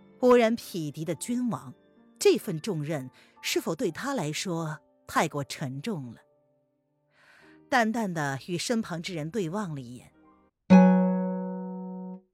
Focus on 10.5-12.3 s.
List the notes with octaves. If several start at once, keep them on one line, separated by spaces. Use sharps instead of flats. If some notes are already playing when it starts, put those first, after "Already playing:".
F#3 B4 G#5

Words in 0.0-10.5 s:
无人匹敌的君王，这份重任是否对他来说太过沉重了？淡淡的与身旁之人对望了一眼，